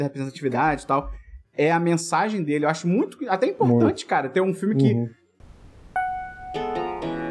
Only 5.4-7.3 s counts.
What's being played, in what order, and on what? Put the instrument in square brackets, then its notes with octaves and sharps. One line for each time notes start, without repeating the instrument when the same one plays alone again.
[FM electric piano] F#5
[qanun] G#3 B3 A4
F3 A#5
B2 E3 C#4